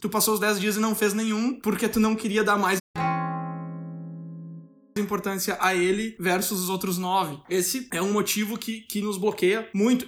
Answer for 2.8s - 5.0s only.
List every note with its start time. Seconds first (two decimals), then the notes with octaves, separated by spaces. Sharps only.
2.96 E3 G#3 C4 C#4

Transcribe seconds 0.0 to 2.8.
tu passou os 10 dias e não fez nenhum, porque tu não queria dar mais